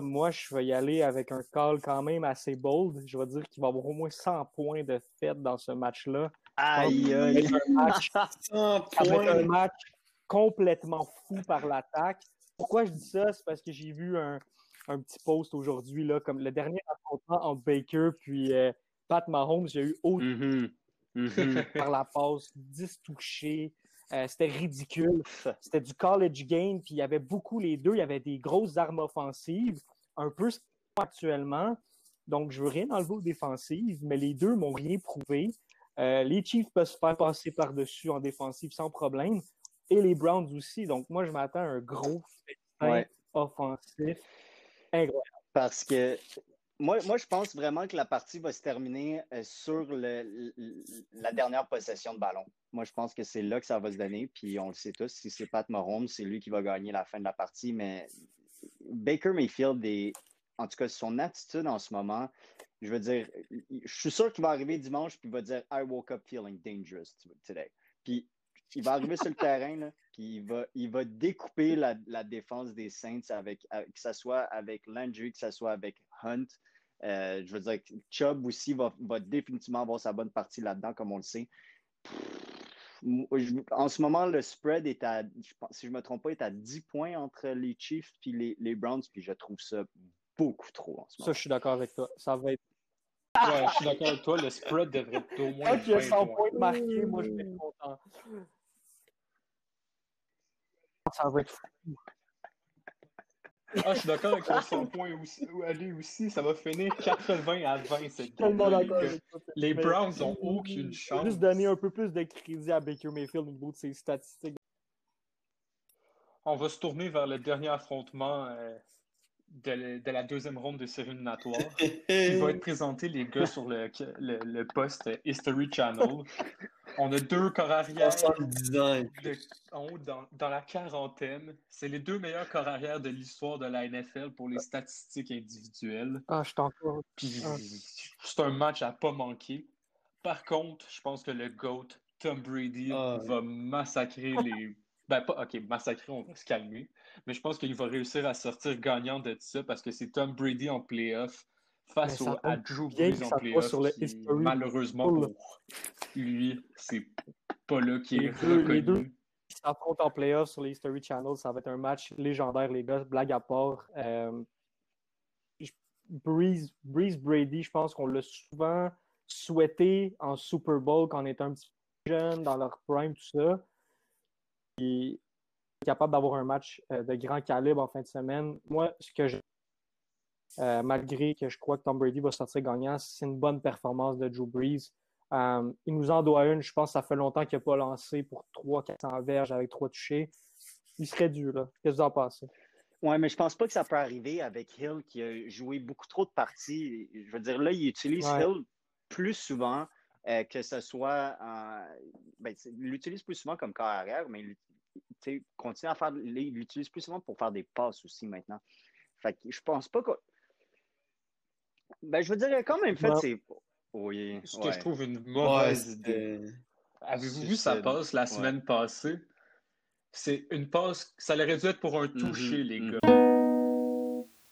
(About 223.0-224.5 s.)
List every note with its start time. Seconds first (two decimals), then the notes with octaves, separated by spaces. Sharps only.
223.03 B3 D#4